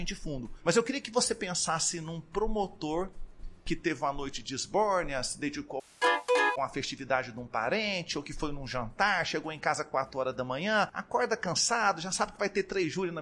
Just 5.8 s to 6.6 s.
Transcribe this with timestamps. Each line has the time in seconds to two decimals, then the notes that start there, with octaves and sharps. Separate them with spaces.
6.02 D4 F4 G#4 B4
6.28 B4
6.35 D4 F4 G#4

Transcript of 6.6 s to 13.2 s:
a uma festividade de um parente, ou que foi num jantar, chegou em casa 4 horas da manhã, acorda cansado, já sabe que vai ter três júri na